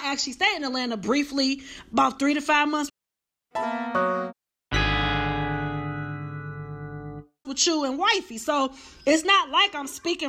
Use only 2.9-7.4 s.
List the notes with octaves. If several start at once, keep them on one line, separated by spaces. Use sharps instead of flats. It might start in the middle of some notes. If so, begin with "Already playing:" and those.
A#3 B3 E5 A5 B5
F#3 C#5 C#6 D#6 F#6
G#1 D3 G#4 B6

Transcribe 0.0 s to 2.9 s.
actually stayed in Atlanta briefly, about three to five months